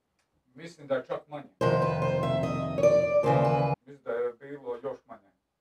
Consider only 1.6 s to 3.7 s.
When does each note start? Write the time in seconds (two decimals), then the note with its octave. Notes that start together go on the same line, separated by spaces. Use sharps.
1.61 F2 C3 D#3 C5
1.82 B4
2.02 C5
2.23 E5
2.43 D#5
2.78 C#5
2.83 D5
3.23 D#2 C#3 E3 C5
3.45 B4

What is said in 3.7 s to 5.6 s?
Mislim da je bilo još manje